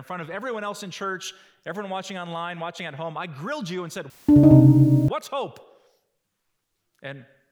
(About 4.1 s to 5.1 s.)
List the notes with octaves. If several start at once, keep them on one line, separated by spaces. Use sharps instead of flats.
D4
C#3
D#4
C3